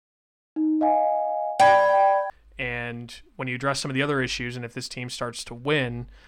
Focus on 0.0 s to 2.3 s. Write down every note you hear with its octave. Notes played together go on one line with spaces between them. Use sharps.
D#4
D#5 F5 G#5
D5 G5 B5 G#6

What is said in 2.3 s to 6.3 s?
and when you address some of the other issues and if this team starts to win,